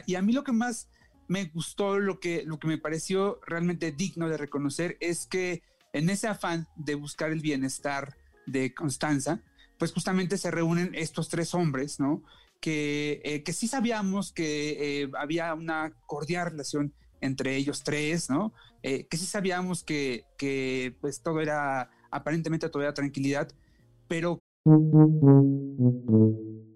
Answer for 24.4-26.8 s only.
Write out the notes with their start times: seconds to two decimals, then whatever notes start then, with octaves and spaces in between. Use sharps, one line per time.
24.66 D#3
24.93 D#3
25.22 C#3
25.79 B2
26.08 A2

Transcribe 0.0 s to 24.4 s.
Y a mí lo que más me gustó, lo que, lo que me pareció realmente digno de reconocer es que en ese afán de buscar el bienestar de Constanza, pues justamente se reúnen estos tres hombres, ¿no? Que, eh, que sí sabíamos que eh, había una cordial relación entre ellos tres, ¿no? Eh, que sí sabíamos que, que, pues todo era aparentemente todavía tranquilidad, pero